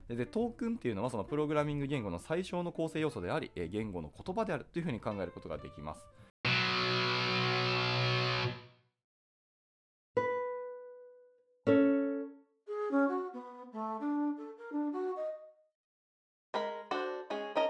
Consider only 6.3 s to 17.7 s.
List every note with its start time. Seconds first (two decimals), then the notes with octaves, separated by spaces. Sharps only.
6.45 B2 F#3
10.17 B4
11.67 C#4 A4 C#5
12.66 G#4
12.91 C#4
13.08 F#4
13.33 B3
13.72 A3
14.00 D4
14.37 A4
14.57 A#4
14.72 D4
14.92 F#4
15.16 D#5
16.54 G#3 A#4 B5
16.91 D4 F#4 A4 C5
17.30 G#3 C#4 G#4
17.56 C#4 A#4 D#5 A#5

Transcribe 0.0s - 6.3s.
で、トークンっていうのはそのプログラミング言語の最小の構成要素であり、え、言語の言葉であるというふうに考えることができます。